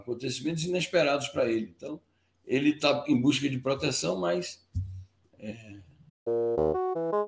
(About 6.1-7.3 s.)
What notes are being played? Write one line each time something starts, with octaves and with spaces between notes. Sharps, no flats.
A#2
D#2
F#4
E3
G#3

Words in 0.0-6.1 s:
acontecimentos inesperados para ele. Então, ele está em busca de proteção, mas é,